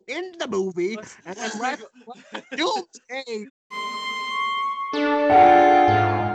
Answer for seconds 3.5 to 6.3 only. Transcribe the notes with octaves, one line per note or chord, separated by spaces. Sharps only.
C6
C#6
D4 A4
F4 G#4 A4 F#5 G5
G#2 F6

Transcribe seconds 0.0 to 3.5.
in the movie. Let's, And let's then make, let's Doomsday,